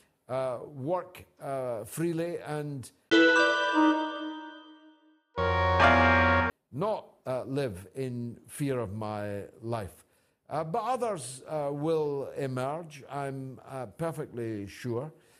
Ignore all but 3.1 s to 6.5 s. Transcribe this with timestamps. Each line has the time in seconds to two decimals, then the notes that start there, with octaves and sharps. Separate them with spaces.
3.11 E4 A4 B4 F#6 G7
3.36 D5 B5 D6 G6 F7
3.75 D#4
5.38 F2 F#4 A#4 C#5
5.80 E2 D5 F5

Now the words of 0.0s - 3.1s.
uh, work uh, freely and